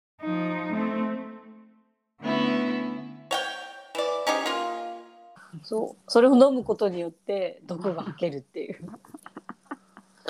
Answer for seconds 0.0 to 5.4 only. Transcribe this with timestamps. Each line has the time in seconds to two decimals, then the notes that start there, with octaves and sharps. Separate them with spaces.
0.21 F3 D#4
0.72 A3 C4
2.21 D3 A3 B3 C#4 E4
3.31 C#5 F#5 G5
3.95 E3 D5
4.27 C#4 D#4 G4 G#4
4.46 A#3 F4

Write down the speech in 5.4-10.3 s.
そう。それを飲むことによって毒が吐けるっていう